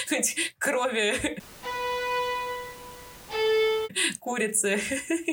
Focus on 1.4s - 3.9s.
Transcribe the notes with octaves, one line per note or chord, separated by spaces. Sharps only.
B4
A4